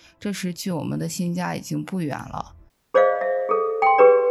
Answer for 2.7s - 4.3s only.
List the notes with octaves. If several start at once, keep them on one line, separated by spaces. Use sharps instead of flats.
G#4 C5 D5 D#5 F5
E5
G#4 A4
G5 C6
G4 G#4 B4 D5